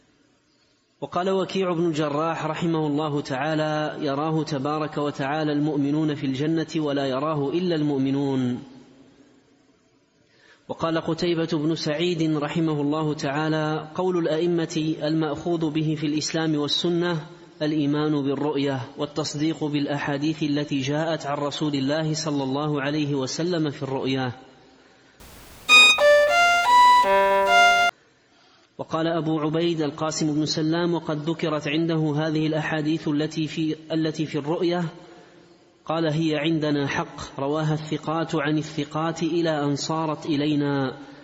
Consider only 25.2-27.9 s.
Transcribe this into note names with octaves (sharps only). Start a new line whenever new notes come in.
D#6
D5
F5
B5
G3
F5